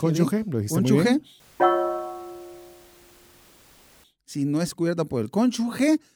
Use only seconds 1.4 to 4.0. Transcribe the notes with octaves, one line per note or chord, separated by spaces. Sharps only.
F4 C#5 D#5 F#5 C#6 E6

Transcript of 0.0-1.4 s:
Cónyuge, lo dijiste cónyuge,